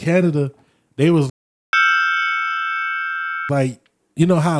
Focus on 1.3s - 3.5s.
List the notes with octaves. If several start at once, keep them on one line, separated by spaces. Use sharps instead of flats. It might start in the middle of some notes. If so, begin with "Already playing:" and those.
E6 F6 G6 C#7 E7